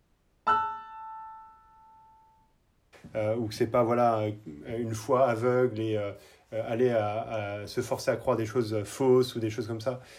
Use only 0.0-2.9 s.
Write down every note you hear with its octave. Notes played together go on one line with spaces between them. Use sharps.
A5 E6 F#6